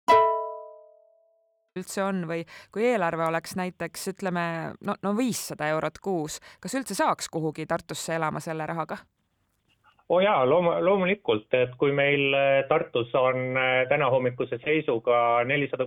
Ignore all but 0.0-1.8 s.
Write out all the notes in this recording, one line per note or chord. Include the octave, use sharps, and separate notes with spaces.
A4 D#5 E5 B5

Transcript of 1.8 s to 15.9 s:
üldse on või kui eelarve oleks näiteks ütleme no, no viissada eurot kuus, kas üldse saaks kuhugi Tartusse elama selle rahaga? Oo oh jaa, loom-, loomulikult, et kui meil äh, Tartus on äh, tänahommikuse seisuga nelisada